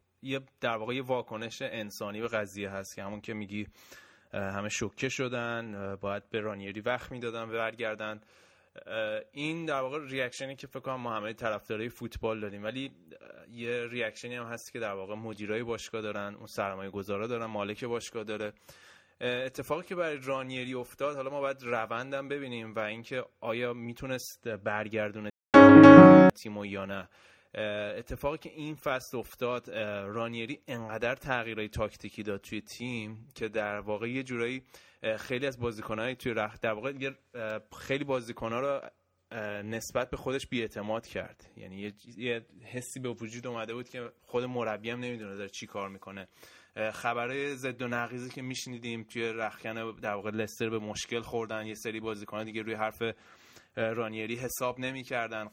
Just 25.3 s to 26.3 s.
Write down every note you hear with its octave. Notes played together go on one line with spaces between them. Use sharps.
G#2 C#4
C#4
D#3
C#4
F#3